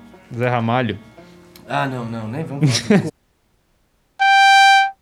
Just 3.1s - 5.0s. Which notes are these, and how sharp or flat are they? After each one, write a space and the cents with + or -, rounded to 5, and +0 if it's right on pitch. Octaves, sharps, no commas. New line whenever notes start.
G5 +0